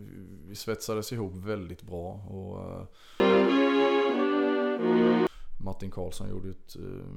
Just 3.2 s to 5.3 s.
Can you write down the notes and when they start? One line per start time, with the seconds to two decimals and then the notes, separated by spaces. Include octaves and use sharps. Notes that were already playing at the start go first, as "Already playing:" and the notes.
Already playing: G3 C4 F4 A#4
3.51 C#4 F4 G#4 C#5
4.15 B3 D4 G4
4.81 F3 A#3 D#4 F#4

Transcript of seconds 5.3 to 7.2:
Martin Karlsson gjorde ett